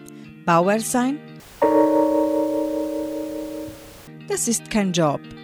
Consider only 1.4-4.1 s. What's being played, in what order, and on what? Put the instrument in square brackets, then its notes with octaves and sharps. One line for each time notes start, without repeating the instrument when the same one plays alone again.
[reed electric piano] D#4 A4 A#4 C#5 D5 A#5